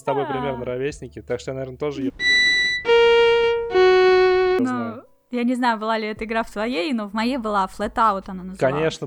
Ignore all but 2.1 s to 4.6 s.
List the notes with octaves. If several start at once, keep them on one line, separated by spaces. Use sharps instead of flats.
B6
A#4
F#4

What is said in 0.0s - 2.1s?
с тобой примерно ровесники, так что я, наверное, тоже ее